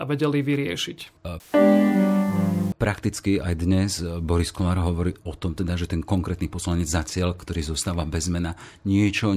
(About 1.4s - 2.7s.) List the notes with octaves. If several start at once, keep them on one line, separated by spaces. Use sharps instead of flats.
G#3 B3 D4 G4
F#3 G3
G2 F3